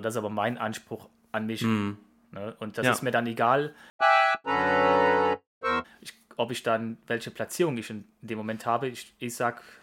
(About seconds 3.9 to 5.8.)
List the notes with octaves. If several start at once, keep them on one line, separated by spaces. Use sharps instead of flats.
E5 G5 G#5 D6 E6 F#6
F#2 D3 C#4 A4 B4 A#5
E2 A#4 C5 C#6 E6